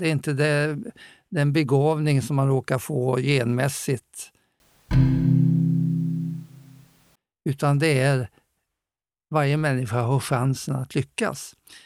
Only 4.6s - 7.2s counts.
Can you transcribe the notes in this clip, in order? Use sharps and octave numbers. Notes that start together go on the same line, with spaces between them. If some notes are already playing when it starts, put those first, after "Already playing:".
C3 E3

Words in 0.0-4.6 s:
Det är inte det, den begåvning som man råkar få genmässigt,